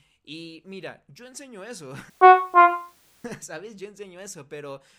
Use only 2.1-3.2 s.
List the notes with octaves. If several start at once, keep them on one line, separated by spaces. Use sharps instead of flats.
F#4
F4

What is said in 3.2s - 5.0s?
¿sabes? Yo enseño eso, pero